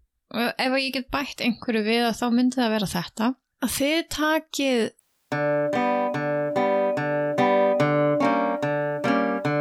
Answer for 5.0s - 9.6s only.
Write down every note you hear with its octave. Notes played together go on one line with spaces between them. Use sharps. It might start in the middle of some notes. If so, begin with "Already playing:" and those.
D3
G3 B3
D3
G3 B3
D3
G3 B3
D3
G3 A#3 C#4
D3
G3 A#3 C#4
D3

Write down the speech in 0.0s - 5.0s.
Ef ég get bætt einhverju við að þá myndi það vera þetta. Að þið takið